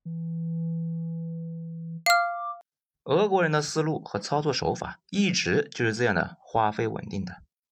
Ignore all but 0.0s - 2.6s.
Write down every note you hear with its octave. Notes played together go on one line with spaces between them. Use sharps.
E3
F5 D6 F6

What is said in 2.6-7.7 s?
俄国人的思路和操作手法一直就是这样的花费稳定的。